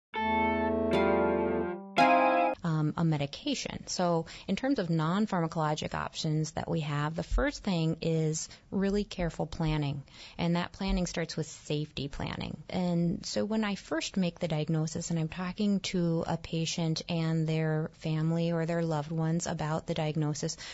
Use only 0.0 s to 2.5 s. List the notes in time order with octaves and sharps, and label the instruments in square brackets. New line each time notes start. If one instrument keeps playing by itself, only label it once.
[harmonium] E2 A3 [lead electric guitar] A4
[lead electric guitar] F3 [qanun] G3 F5
[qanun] C4 D#4 [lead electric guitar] E4 [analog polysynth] F5 G#5 D#7